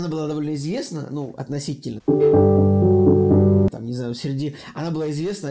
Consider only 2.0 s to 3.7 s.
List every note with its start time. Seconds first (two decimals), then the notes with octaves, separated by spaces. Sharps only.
2.08 D3 G4
2.21 A4
2.33 G2 G4
2.57 G2
2.82 F#3
3.06 D3
3.31 G2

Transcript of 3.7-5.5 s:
там, не знаю, среди, она была известна,